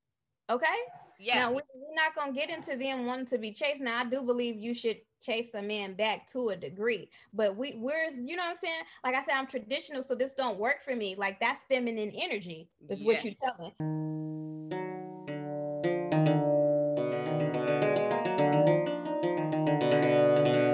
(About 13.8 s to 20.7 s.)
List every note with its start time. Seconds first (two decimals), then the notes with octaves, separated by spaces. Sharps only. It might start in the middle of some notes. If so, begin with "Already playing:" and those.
Already playing: D#3
14.71 F#3
15.28 D3
15.84 F3
16.12 D#3
16.26 D3
16.97 B2
17.12 D3
17.26 D#3
17.40 D3
17.54 B2
17.67 D3
17.82 G#3
17.96 G#3
18.11 A#3
18.25 F#3
18.38 D3
18.52 D#3
18.67 F3
18.86 D4
19.05 D#4
19.23 F3
19.37 D#3
19.52 D#3
19.67 D3
19.81 B2
19.91 D3
20.02 B2
20.36 D3
20.45 B2
20.54 D3